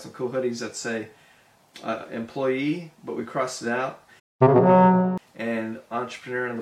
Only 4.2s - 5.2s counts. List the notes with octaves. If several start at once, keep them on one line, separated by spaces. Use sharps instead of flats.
C3
C#3
B2
F#3